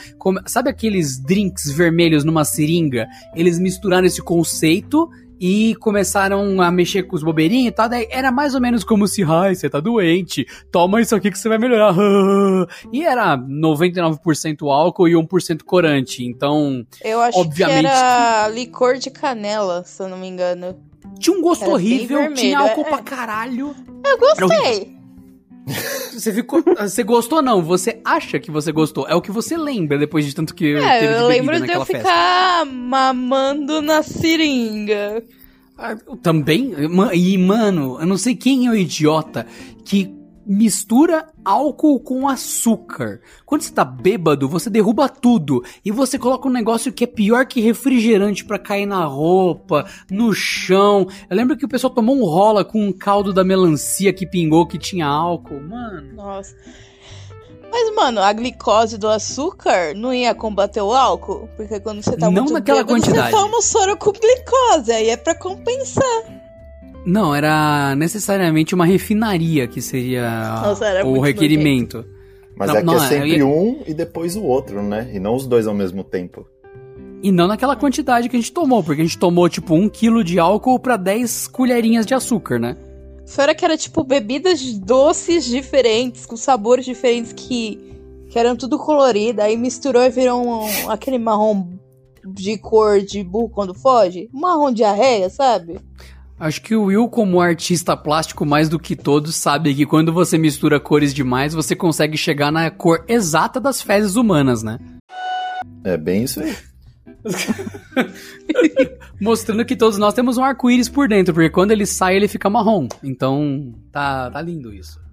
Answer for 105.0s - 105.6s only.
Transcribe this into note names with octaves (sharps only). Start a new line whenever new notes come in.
F#5